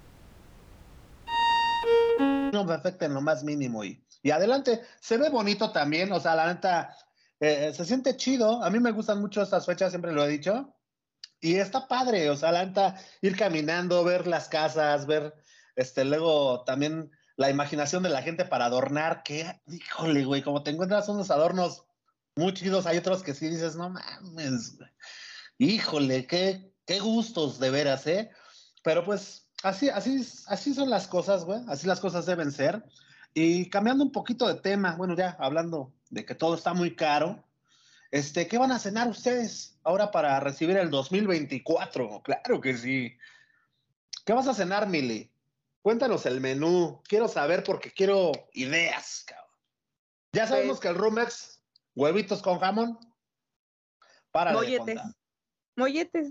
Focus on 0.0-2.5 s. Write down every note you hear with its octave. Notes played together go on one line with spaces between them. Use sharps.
A#5
A#4
C#4